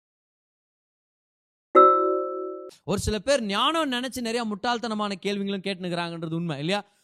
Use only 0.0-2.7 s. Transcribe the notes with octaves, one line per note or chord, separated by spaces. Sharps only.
E4 F#4 C5 D5 E6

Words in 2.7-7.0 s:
ஒரு சில பேர் ஞானம் நினைச்சு நிறைய முட்டாள்தனமான கேள்விங்களும் கேட்டுனுக்குறாங்கன்றது உண்மை இல்லையா?